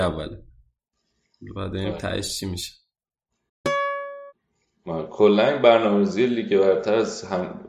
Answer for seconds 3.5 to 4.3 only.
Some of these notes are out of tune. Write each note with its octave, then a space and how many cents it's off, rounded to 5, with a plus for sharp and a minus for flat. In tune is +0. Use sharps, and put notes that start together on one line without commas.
C#5 +30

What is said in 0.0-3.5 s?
اوله. بعد این تهش چی میشه.